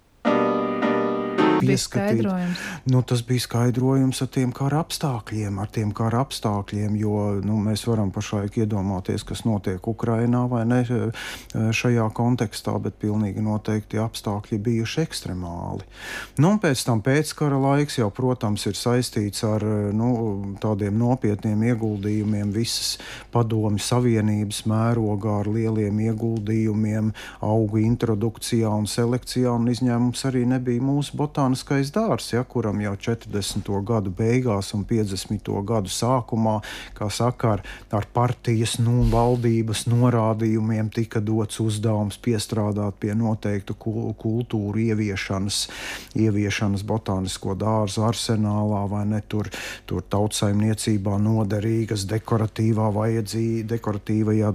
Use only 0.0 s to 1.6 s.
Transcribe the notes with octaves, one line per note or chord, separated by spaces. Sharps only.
B2 G3 A#3 D4
B2 G3 A#3 D4
D#3 F#3 A3 C4 D#4